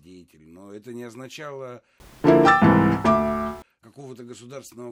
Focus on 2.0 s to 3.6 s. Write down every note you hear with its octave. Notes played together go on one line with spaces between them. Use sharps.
D3 F3 A#3 E4
G5 D6 E6 A6
C2 G#2 E3
D2 E5 D6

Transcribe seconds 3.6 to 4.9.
какого-то государственного